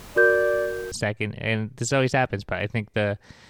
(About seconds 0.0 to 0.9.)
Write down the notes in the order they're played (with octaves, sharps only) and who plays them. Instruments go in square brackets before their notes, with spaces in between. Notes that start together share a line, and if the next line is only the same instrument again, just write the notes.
[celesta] F#4 A#4 G6 [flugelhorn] D5